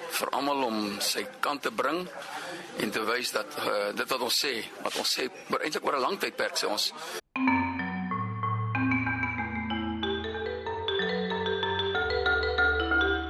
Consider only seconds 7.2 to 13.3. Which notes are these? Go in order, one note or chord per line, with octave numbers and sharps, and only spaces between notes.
C4
F#2 B3
F#3
A2
A2
E2 C4
B3
E2 B3
B3
E2 A3
A3
E2 E4
E2 G4
A4
E2
B4
F#2 A4
G4
F#3 A4
B4
F#2 A4
G4
F#2 G4
G4
D2 A4
B4
D2 A4
B4
D2 A4
E4
D2
G4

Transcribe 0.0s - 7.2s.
vir almal om sy kant te bring en te wys dat uh, dit wat ons sê, wat ons sê oor eintlik oor 'n lang tydperk sê ons